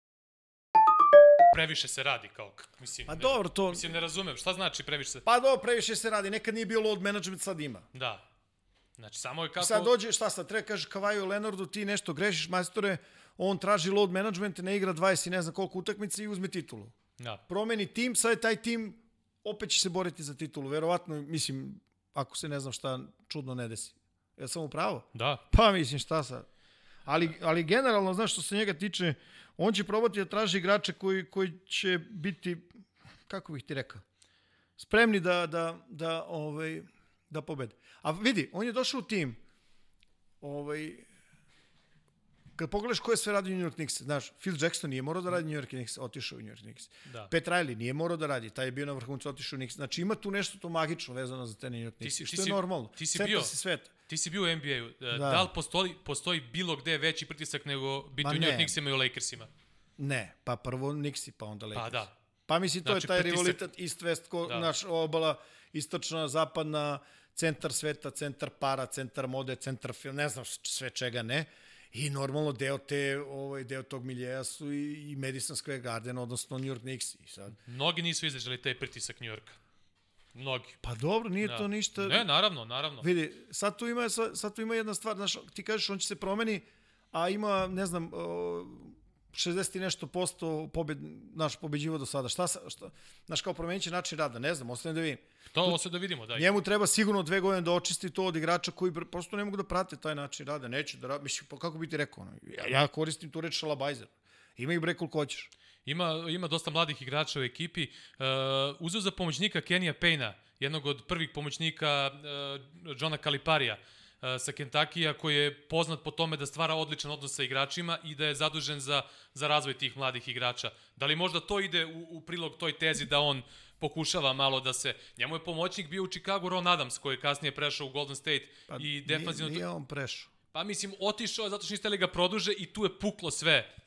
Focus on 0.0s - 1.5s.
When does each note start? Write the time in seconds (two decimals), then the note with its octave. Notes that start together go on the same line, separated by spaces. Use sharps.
0.75 A5
0.87 D#6
1.00 D6
1.13 D5
1.39 F5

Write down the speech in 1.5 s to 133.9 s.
previše se radi, kao, mislim, Pa ne, dobro, to... mislim, ne razumem, šta znači previše se... Pa dobro, previše se radi. Nekad nije bio load management, sad ima. Da. Znači, samo je kako... Sad dođe, šta sad, treba kaže Kavaju Leonardu, ti nešto grešiš, majstore, on traži load management, ne igra 20 i ne znam koliko utakmica i uzme titulu. Da. Promeni tim, sad je taj tim, opet će se boriti za titulu. Verovatno, mislim, ako se ne znam šta čudno ne desi. Ja sam u pravo? Da. Pa mislim, šta sad? Ali, ali generalno, znaš što se njega tiče, on će probati da traži igrače koji, koji će biti, kako bih ti rekao, spremni da, da, da, ovaj, da pobede. A vidi, on je došao u tim, ovaj, kad pogledaš ko je sve radio u New York Knicks, znaš, Phil Jackson nije morao da radi New York Knicks, otišao u New York Knicks. Da. Pat Riley nije morao da radi, taj je bio na vrhuncu, otišao u Knicks. Znači ima tu nešto to magično vezano za te New York Knicks, si- ti što je si- normalno. ti si Centar bio- si sveta. Ti si bio u NBA-u. Da. Da. da li postoji, postoji bilo gde veći pritisak nego biti Ma u New ne. York Knicksima i u Lakersima? Ne, pa prvo Nixi, pa onda Lakers. Pa da. Pa mislim, to Znači, je taj pritisak- rivalitet East-West, ko, Da. da. naš obala, istočna, zapadna, centar sveta, centar para, centar mode, centar film, ne znam sve čega ne. I normalno deo, te, ovaj, deo tog miljeja su i, i Madison Square Garden, odnosno New York Knicks. I sad. Mnogi nisu izdržali taj pritisak New Yorka. Mnogi. Pa dobro, nije Da. da. to ništa... Ne, naravno, naravno. Vidi, sad tu ima, sad, sad tu ima jedna stvar, znaš, ti kažeš on će se promeni, a ima, ne znam, o, 60 i nešto posto pobed, naš pobeđivo do sada. Šta, sa- šta, znaš, kao promenit će način rada, ne znam, ostajem da vidim. To se da vidimo, da. Njemu treba sigurno dve godine da očisti to od igrača koji prosto ne mogu da prate taj način rada, neće da rade, mislim, pa kako bi ti rekao, ono, ja, ja koristim tu reč šalabajzer. Ima ih bre koliko hoćeš. Ima, ima dosta mladih igrača u ekipi. Uh, uzeo za pomoćnika Kenija Payna, jednog od prvih pomoćnika uh, Johna Kaliparija uh, sa Kentakija, koji je poznat po tome da stvara odličan odnos sa igračima i da je zadužen za, za razvoj tih mladih igrača. Da li možda to ide u, u prilog toj tezi da on pokušava malo da se... Njemu je pomoćnik bio u Chicago Ron Adams, koji je kasnije prešao u Golden State Pa i defanzivno... Nije, nije on prešao. Pa mislim, otišao je zato što niste li ga produže i tu je puklo sve.